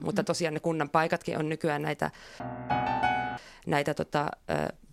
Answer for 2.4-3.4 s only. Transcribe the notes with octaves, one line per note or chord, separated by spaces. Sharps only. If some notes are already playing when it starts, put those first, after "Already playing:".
Already playing: C2 B2 F5 G5
C2 B2 F#5 G#5
G5 A5
F#5 G#5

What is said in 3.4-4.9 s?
näitä tota, ö,